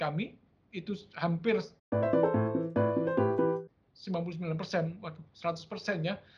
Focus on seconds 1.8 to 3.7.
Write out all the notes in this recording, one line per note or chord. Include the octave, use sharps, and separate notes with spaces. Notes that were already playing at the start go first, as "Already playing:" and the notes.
A2 B4 D5
C5 E5
E3 B4 D5
A4 C5
A2
E3
A2 B4 D5
E3
C5
A2 G4 B4
E3 G4 B4